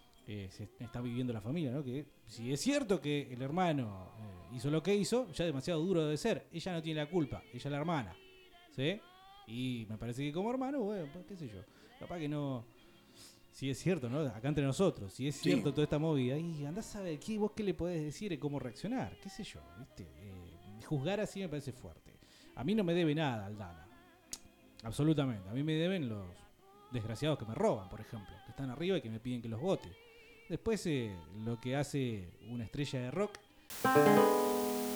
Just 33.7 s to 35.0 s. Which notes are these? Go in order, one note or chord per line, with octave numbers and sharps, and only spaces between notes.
C4
D3
G#3
B3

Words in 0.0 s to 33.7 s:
eh, se está viviendo la familia, ¿no? Que si es cierto que el hermano eh, hizo lo que hizo, ya demasiado duro debe ser. Ella no tiene la culpa, ella es la hermana. ¿Sí? Y me parece que como hermano, bueno, pues, qué sé yo. Capaz que no... Si es cierto, ¿no? Acá entre nosotros, si es Sí. cierto toda esta movida, y andás a ver qué vos qué le podés decir y cómo reaccionar, qué sé yo, ¿viste? Eh, juzgar así me parece fuerte. A mí no me debe nada Aldana. Absolutamente. A mí me deben los desgraciados que me roban, por ejemplo, que están arriba y que me piden que los vote. Después, eh, lo que hace una estrella de rock